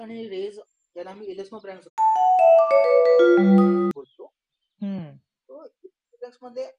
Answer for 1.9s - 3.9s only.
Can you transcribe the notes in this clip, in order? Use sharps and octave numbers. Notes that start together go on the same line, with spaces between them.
A5
F#5
E5
D6
C#5
B4
B4
F4
G3
D#6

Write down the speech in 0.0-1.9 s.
आणि रेज ज्याला आम्ही एलेस्मो ब्रँड्स